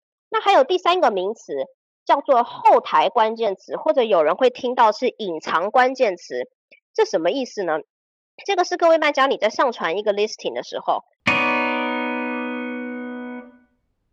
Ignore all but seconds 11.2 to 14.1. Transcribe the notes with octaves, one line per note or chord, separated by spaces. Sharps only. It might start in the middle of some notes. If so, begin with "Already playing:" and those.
B3 D#4 C#5 D5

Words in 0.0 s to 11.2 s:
那还有第三个名词叫做后台关键词，或者有人会听到是隐藏关键词，这什么意思呢？这个是各位卖家你在上传一个 listing 的时候，